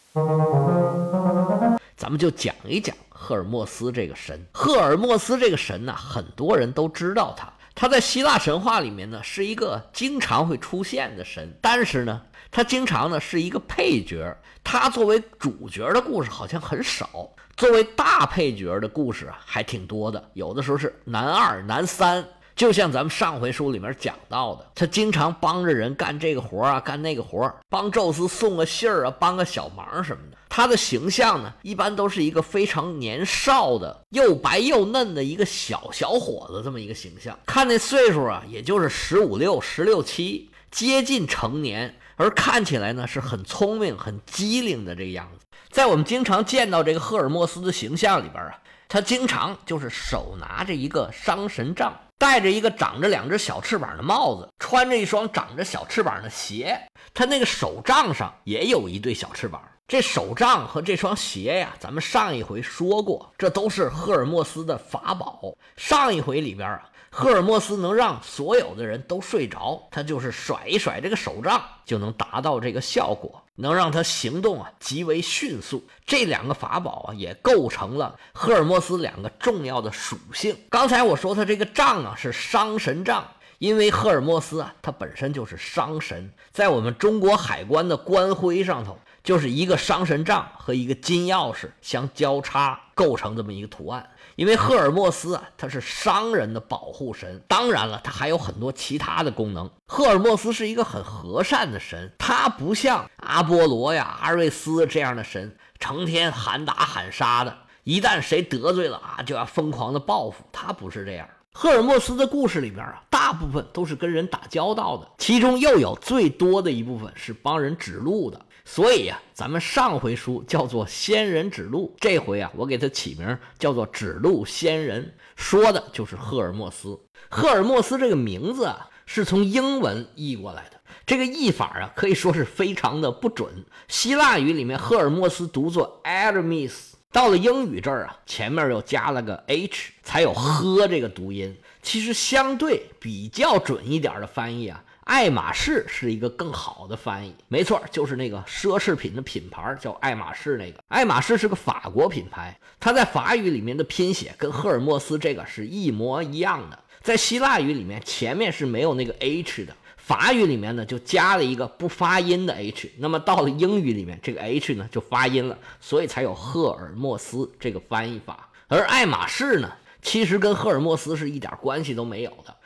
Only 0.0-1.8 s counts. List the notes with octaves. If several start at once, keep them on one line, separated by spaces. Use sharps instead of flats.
D#3
D#3
D#3
C#3
F3
F#3
F3
F#3
G#3
A#3